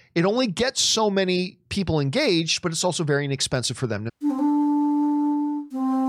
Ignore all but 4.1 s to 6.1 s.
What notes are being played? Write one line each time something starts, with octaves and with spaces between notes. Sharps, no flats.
D4
C4
D4
C4